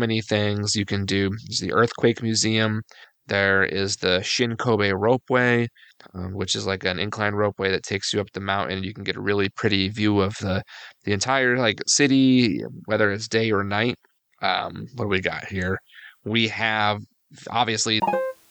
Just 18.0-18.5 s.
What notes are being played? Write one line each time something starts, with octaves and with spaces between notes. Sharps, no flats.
A#5
G#5
C5